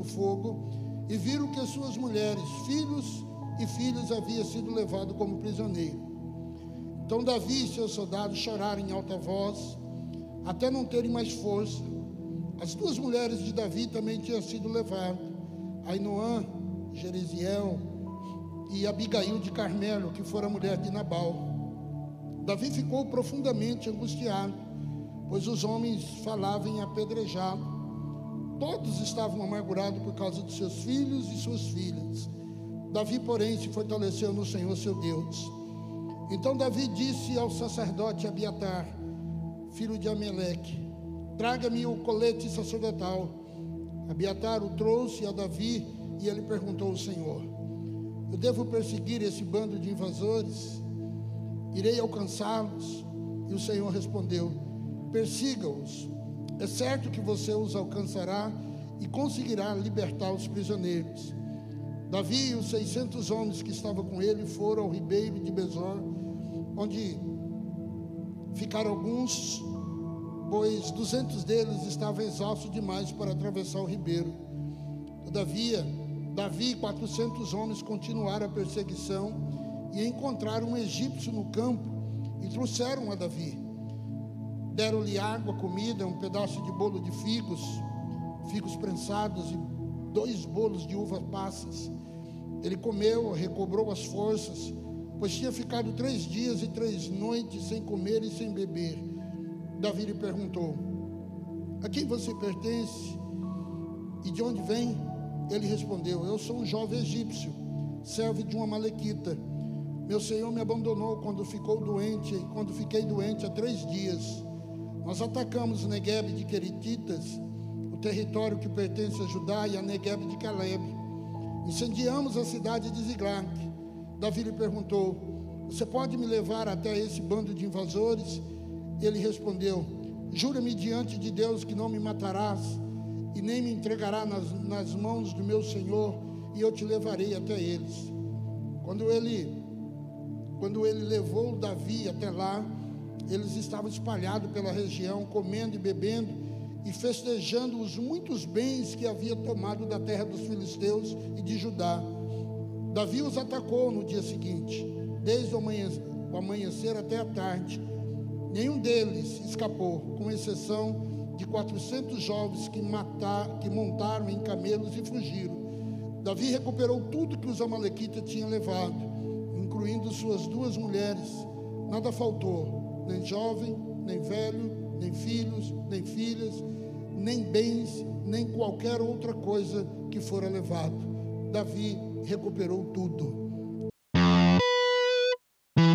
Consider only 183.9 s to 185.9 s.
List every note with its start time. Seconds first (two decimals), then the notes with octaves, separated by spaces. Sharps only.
184.15 F2
184.59 B4
185.78 E3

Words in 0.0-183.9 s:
fogo e viram que as suas mulheres, filhos e filhas haviam sido levados como prisioneiros. Então Davi e seus soldados choraram em alta voz, até não terem mais força. As duas mulheres de Davi também tinham sido levadas, Ainoã, Jeresiel e Abigail de Carmelo, que fora mulher de Nabal. Davi ficou profundamente angustiado, pois os homens falavam em apedrejá-lo. Todos estavam amargurados por causa de seus filhos e suas filhas. Davi, porém, se fortaleceu no Senhor seu Deus. Então Davi disse ao sacerdote Abiatar, filho de Ameleque: Traga-me o colete sacerdotal. Abiatar o trouxe a Davi e ele perguntou ao Senhor: Eu devo perseguir esse bando de invasores? Irei alcançá-los. E o Senhor respondeu: Persiga-os. É certo que você os alcançará e conseguirá libertar os prisioneiros. Davi e os 600 homens que estavam com ele foram ao ribeiro de Besor, onde ficaram alguns, pois 200 deles estavam exaustos demais para atravessar o ribeiro. Todavia, Davi e 400 homens continuaram a perseguição e encontraram um egípcio no campo e trouxeram a Davi. Deram-lhe água, comida, um pedaço de bolo de figos, figos prensados e dois bolos de uvas passas. Ele comeu, recobrou as forças, pois tinha ficado três dias e três noites sem comer e sem beber. Davi lhe perguntou: A quem você pertence e de onde vem? Ele respondeu: Eu sou um jovem egípcio, servo de uma malequita meu Senhor me abandonou quando ficou doente, quando fiquei doente há três dias. Nós atacamos Negueb de Querititas, o território que pertence a Judá, e a Negueb de Caleb. Incendiamos a cidade de Ziglag. Davi lhe perguntou: Você pode me levar até esse bando de invasores? Ele respondeu: Jura-me diante de Deus que não me matarás e nem me entregará nas, nas mãos do meu Senhor, e eu te levarei até eles. Quando ele quando ele levou Davi até lá, eles estavam espalhados pela região, comendo e bebendo e festejando os muitos bens que havia tomado da terra dos filisteus e de Judá. Davi os atacou no dia seguinte, desde o amanhecer até a tarde. Nenhum deles escapou, com exceção de 400 jovens que, matar, que montaram em camelos e fugiram. Davi recuperou tudo que os amalequitas tinham levado incluindo suas duas mulheres, nada faltou, nem jovem, nem velho, nem filhos, nem filhas, nem bens, nem qualquer outra coisa que fora levado. Davi recuperou tudo.